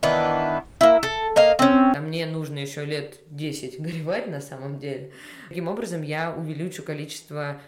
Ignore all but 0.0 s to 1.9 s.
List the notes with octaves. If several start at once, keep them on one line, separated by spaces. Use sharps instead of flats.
D#3 E3 B3 D4
A#3 E4
A4
A#3 D#5 F5
C4 C#4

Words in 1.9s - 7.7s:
а мне нужно еще лет 10 горевать на самом деле. Таким образом, я увеличу количество